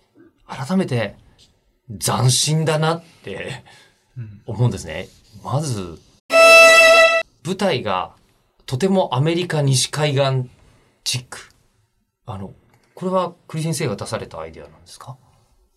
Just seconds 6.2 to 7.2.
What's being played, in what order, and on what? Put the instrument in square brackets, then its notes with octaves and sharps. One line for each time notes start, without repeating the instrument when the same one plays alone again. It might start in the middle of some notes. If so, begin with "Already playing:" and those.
[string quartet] E5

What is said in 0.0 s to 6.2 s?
改めて斬新だなって思うんですね。まず、